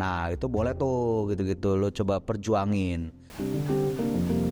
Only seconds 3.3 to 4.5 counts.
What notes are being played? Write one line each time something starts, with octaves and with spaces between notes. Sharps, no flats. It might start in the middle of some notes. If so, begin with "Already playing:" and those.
C3 G3 D4
D3
G3 C4 G4
C3
A#3 D4
F2
C3 G3 A#3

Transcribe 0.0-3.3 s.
Nah itu boleh tuh gitu-gitu lo coba perjuangin.